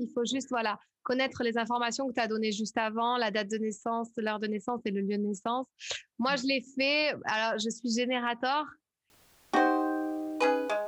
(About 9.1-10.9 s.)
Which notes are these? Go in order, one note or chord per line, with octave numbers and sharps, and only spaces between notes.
D#4 F#4 G4 C5
C#4 G#4 B4
G#3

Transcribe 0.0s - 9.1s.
Il faut juste voilà connaître les informations que tu as données juste avant, la date de naissance, l'heure de naissance et le lieu de naissance. Moi, je l'ai fait. Alors, je suis générateur.